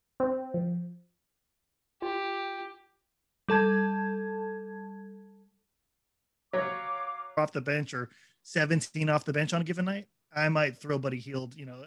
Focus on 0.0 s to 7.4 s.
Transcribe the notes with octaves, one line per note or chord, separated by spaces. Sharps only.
C4
F3
F4 G4
G3 A4 A5 G#6
F#3 C#5 F5 D6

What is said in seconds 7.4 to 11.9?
off the bench or 17 off the bench on a given night, I might throw Buddy Hield, you know,